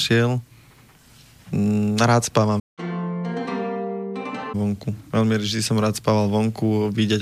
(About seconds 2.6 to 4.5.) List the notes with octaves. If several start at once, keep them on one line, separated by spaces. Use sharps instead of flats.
F3 A3
A#3
C4
G3 A#3
C4
D4
A3 C4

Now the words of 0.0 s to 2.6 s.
šiel? Mm, rád spávam